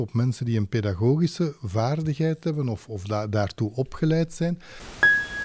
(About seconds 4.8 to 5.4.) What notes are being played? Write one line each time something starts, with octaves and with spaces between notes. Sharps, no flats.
G#6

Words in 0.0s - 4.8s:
op mensen die een pedagogische vaardigheid hebben of, of daartoe opgeleid zijn.